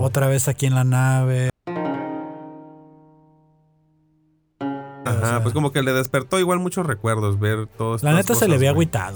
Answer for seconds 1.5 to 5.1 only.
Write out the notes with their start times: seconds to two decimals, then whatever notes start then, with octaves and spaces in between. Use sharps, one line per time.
1.67 F3
1.76 D#3
1.85 C#3
1.94 D#3
4.61 C#3